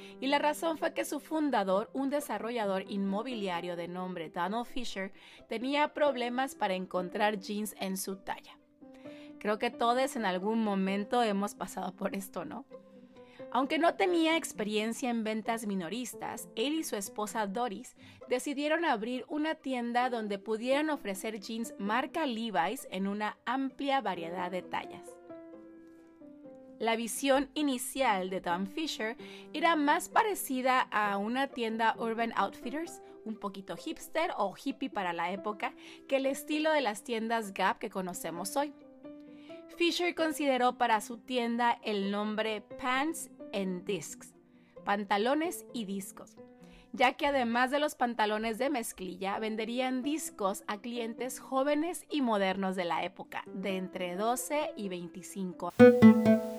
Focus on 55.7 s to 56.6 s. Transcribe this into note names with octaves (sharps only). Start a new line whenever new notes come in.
B3
A3
A3